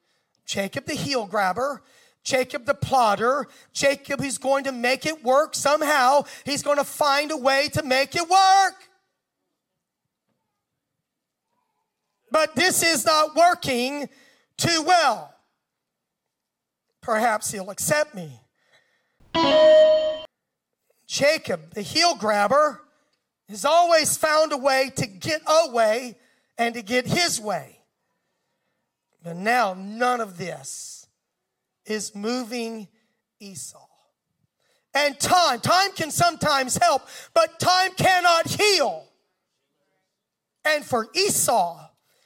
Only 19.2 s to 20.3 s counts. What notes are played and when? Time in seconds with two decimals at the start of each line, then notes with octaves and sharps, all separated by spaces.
19.36 E4
19.43 C#4
19.51 D#5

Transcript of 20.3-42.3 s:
Jacob, the heel grabber, has always found a way to get away and to get his way. But now none of this is moving Esau. And time, time can sometimes help, but time cannot heal. And for Esau,